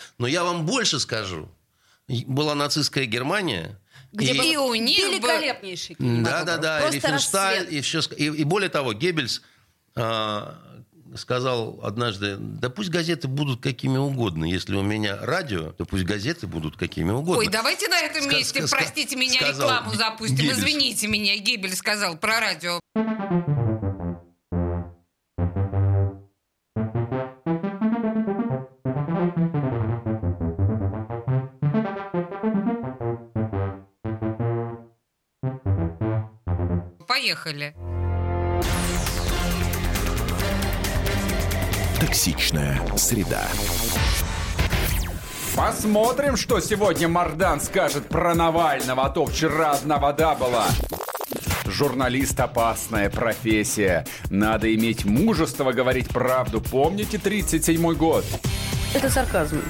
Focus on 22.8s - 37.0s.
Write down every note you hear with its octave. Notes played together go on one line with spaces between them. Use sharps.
A3
A3
G3
F3
D3
A#2
A2
G2
F2
F2
F2
G2
G2
A2
A#2
C3
E3
G3
A3
A#3
A3
A3
G3
A#3
C3
C3
D3
E3
G3
F3
E3
D3
C3
A#2
A2
A#2
A2
F2
E2
G2
A2
G2
A2
A#2
C3
D3
A3
G3
G3
F3
G3
A3
G3
A#3
C3
A#2
A2
G2
A2
A2
A#2
C3
G2
E2
A2
F2
F2
F2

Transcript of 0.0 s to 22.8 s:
Но я вам больше скажу. Была нацистская Германия. Где и- был И у них великолепнейший Да, кинематограф. да, да. И Просто Рифеншталь, расцвет. и, все, и, и более того, Геббельс а, сказал однажды, да пусть газеты будут какими угодно. Если у меня радио, то пусть газеты будут какими угодно. Ой, давайте на этом месте, ска- простите меня, рекламу запустим. Геббельс. Извините меня, Гебель сказал про радио.